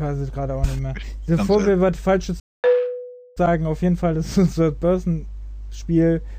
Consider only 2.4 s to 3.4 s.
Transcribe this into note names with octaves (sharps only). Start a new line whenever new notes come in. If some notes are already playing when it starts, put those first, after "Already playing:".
B4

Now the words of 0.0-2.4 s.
weiß es gerade auch nicht mehr. Bevor wir was Falsches